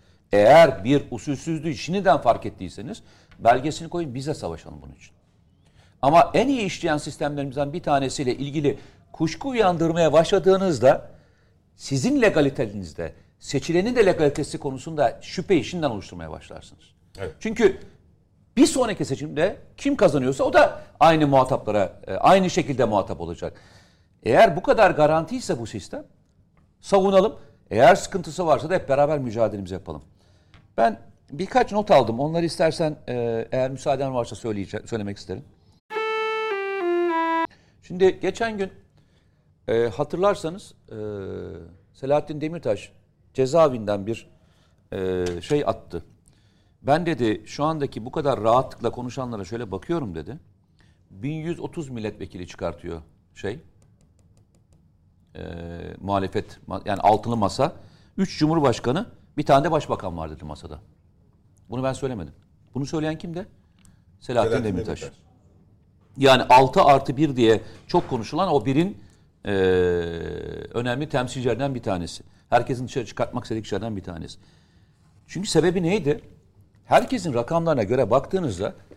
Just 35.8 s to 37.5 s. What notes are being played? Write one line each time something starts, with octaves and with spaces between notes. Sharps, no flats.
A4
G4
F4
E4